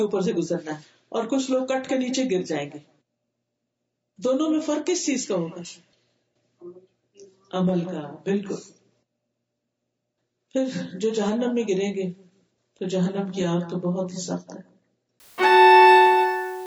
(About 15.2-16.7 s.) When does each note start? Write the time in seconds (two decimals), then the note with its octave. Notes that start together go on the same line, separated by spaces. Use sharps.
15.38 F#4 A5